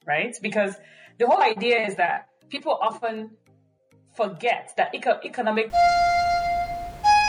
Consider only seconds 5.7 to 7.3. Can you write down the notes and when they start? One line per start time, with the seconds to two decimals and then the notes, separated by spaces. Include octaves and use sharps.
5.73 F5
7.04 G#5